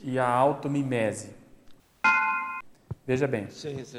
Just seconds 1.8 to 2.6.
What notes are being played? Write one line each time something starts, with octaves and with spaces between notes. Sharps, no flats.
A5 C6 F6 F#6 C7 D#7